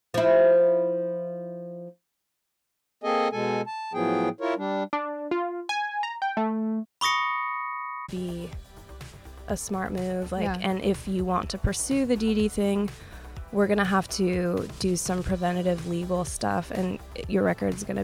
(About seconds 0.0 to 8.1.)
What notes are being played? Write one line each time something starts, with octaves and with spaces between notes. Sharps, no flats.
F3 E4
A#3 C4 G#4 A4 D#5 G#5
B2 G#3 A4 G#5
A5
A2 F3 F#3 B3 G#4 G5
E4 F4 A#4 C#5
G3 D4
D4
F4
G#5
A#5
G5
A3
B5 C#6 D#6 A#6 C#7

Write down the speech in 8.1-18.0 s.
be a smart move like Yeah. and if you want to pursue the DD thing we're going to have to do some preventative legal stuff and your record's going to